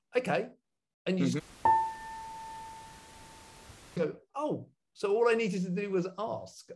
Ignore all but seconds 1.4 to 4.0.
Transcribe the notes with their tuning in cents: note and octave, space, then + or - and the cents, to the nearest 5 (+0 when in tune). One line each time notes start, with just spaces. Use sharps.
A5 +20